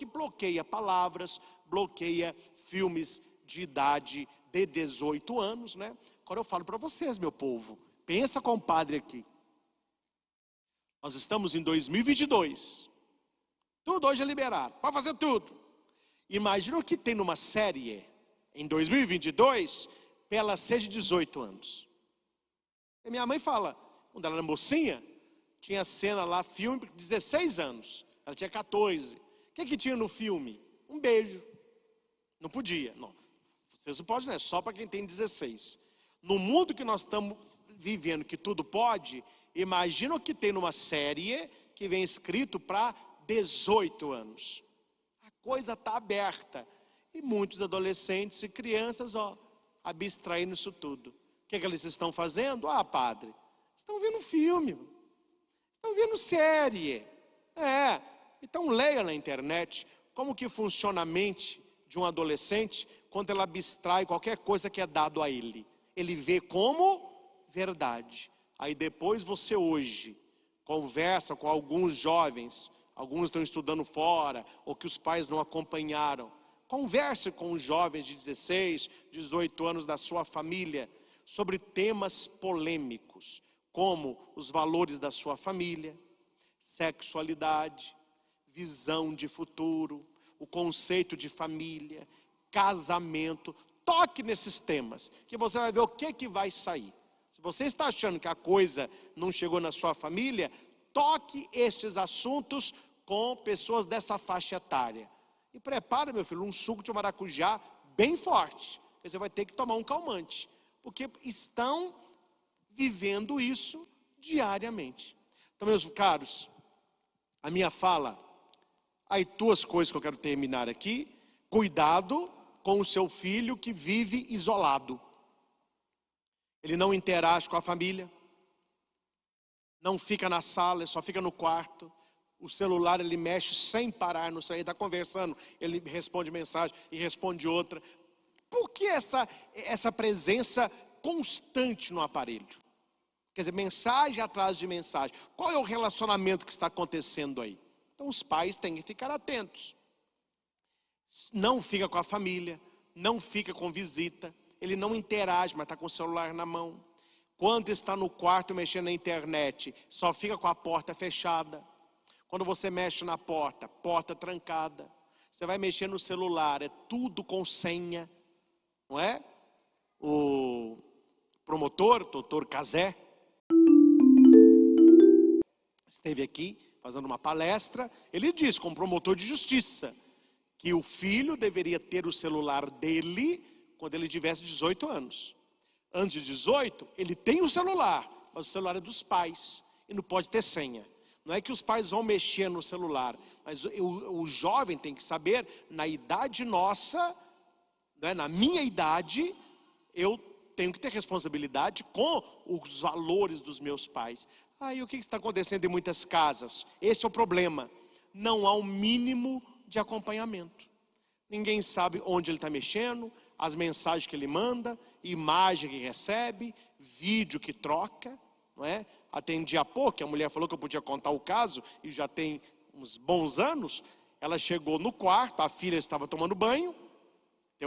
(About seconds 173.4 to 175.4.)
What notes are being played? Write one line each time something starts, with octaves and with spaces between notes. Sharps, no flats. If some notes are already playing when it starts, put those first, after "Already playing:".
E4
D4
C4
C4
E4
A4
E4
F4
G4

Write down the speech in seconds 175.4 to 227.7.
esteve aqui fazendo uma palestra. Ele disse, como promotor de justiça, que o filho deveria ter o celular dele quando ele tivesse 18 anos. Antes de 18, ele tem o celular, mas o celular é dos pais e não pode ter senha. Não é que os pais vão mexer no celular, mas o, o jovem tem que saber, na idade nossa, né, na minha idade, eu tenho que ter responsabilidade com os valores dos meus pais. Aí o que está acontecendo em muitas casas? Esse é o problema. Não há o um mínimo de acompanhamento. Ninguém sabe onde ele está mexendo, as mensagens que ele manda, imagem que recebe, vídeo que troca, não é? Atendi há pouco, a mulher falou que eu podia contar o caso, e já tem uns bons anos. Ela chegou no quarto, a filha estava tomando banho, tem